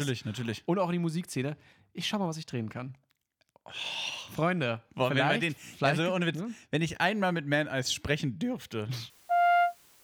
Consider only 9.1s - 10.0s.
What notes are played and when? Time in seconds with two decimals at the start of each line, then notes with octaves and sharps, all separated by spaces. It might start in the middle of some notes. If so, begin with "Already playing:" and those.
9.31 F5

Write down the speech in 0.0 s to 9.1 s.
natürlich, natürlich. Und auch in die Musikszene. Ich schau mal, was ich drehen kann. Freunde, Boah, wenn, vielleicht, den, vielleicht, also Witz, ne? wenn ich einmal mit Man Eyes sprechen dürfte,